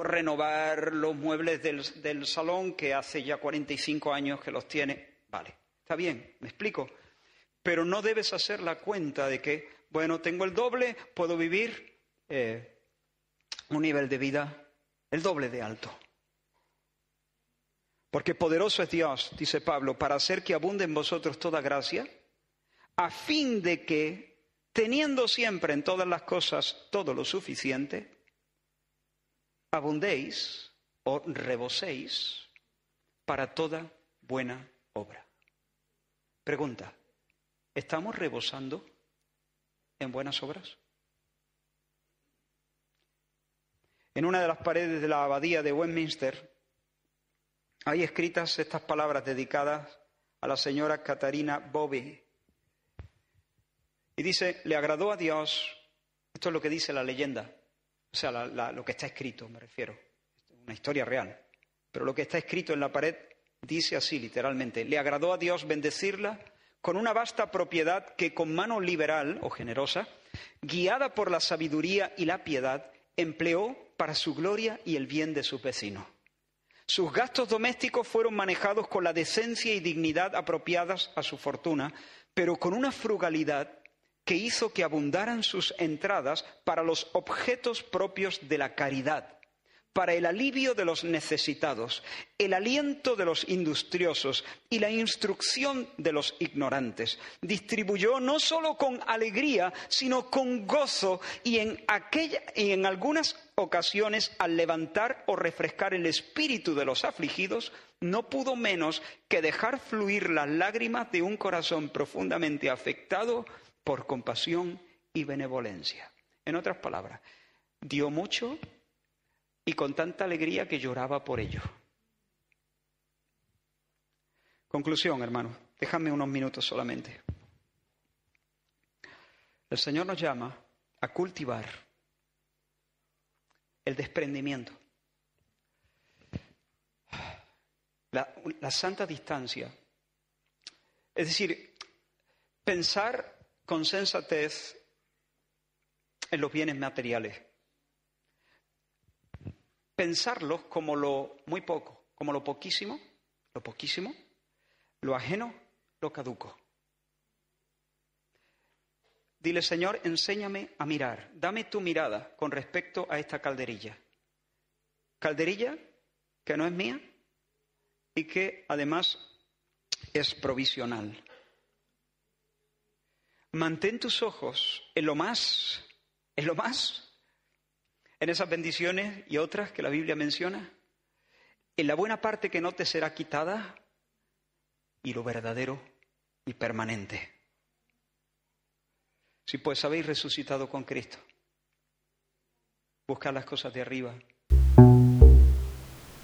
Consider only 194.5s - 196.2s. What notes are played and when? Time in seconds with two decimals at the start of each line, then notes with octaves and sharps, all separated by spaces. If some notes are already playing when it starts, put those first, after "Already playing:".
Already playing: C2
194.78 B2
195.21 C2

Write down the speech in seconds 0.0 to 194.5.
renovar los muebles del, salón que hace ya 45 años que los tiene. Vale, está bien, me explico. Pero no debes hacer la cuenta de que, bueno, tengo el doble, puedo vivir eh, un nivel de vida el doble de alto. Porque poderoso es Dios, dice Pablo, para hacer que abunde en vosotros toda gracia, a fin de que, teniendo siempre en todas las cosas todo lo suficiente, abundéis o reboséis para toda buena obra. Pregunta, ¿estamos rebosando en buenas obras? En una de las paredes de la abadía de Westminster hay escritas estas palabras dedicadas a la señora Catarina Bobby. Y dice, le agradó a Dios, esto es lo que dice la leyenda, o sea, lo que está escrito, me refiero. Una historia real. Pero lo que está escrito en la pared dice así, literalmente. Le agradó a Dios bendecirla con una vasta propiedad que con mano liberal o generosa, guiada por la sabiduría y la piedad, empleó para su gloria y el bien de su vecino. Sus gastos domésticos fueron manejados con la decencia y dignidad apropiadas a su fortuna, pero con una frugalidad que hizo que abundaran sus entradas para los objetos propios de la caridad, para el alivio de los necesitados, el aliento de los industriosos y la instrucción de los ignorantes. Distribuyó no solo con alegría, sino con gozo y en, aquella, y en algunas ocasiones al levantar o refrescar el espíritu de los afligidos, no pudo menos que dejar fluir las lágrimas de un corazón profundamente afectado por compasión y benevolencia. En otras palabras, dio mucho y con tanta alegría que lloraba por ello. Conclusión, hermano, déjame unos minutos solamente. El Señor nos llama a cultivar el desprendimiento, la, la santa distancia. Es decir, pensar con sensatez en los bienes materiales. Pensarlos como lo muy poco, como lo poquísimo, lo poquísimo, lo ajeno, lo caduco. Dile, Señor, enséñame a mirar, dame tu mirada con respecto a esta calderilla. Calderilla que no es mía y que además es provisional. Mantén tus ojos en lo más, en lo más, en esas bendiciones y otras que la Biblia menciona, en la buena parte que no te será quitada y lo verdadero y permanente. Si pues habéis resucitado con Cristo, buscad las cosas de arriba,